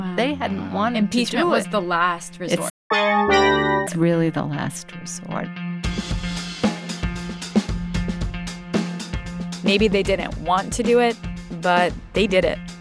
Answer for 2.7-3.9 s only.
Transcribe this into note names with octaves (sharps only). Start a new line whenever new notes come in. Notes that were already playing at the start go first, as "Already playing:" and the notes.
G#3 G#4 D#5 A5 C#6 A6
D2 D4 G4 G5 B5 A#6